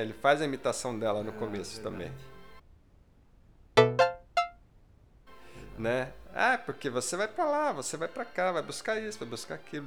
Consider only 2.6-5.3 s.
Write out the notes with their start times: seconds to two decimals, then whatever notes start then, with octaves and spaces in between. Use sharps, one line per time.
3.77 B2 A4 B4 E5 D6
3.99 C5 F5 A5 F6
4.37 F5 E6